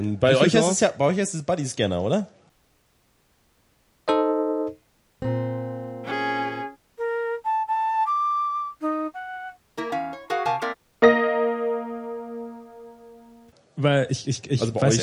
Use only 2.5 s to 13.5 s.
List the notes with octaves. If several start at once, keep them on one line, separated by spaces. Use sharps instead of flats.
D#4 A4 C5 D#5
A#2 C4
C#4 G#4
A#4
A5
A5
D6
D#4
F#5
A#3 E4 A#4
E2 C#4 F5
C#5
F#4 G#4 A#4 F5 F#5
C3 A#4 F5 G#5 A5
A#3 C4 A#4 D5 E5
A#3 D#5 A#6